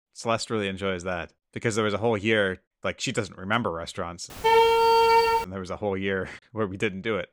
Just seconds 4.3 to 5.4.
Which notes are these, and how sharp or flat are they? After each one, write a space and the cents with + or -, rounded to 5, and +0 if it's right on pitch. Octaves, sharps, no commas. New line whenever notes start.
A#4 -30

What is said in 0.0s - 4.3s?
Celeste really enjoys that because there was a whole year like she doesn't remember restaurants